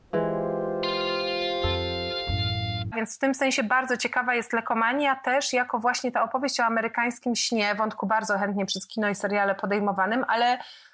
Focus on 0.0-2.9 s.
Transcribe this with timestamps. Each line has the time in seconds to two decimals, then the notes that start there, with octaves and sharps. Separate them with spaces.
0.13 E3 G#3 F4 G4 C5
0.84 F5 C6
1.63 F2 A4
2.27 A1 F#2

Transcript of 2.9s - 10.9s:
Więc w tym sensie bardzo ciekawa jest lekomania też jako właśnie ta opowieść o amerykańskim śnie, wątku bardzo chętnie przez kino i seriale podejmowanym, ale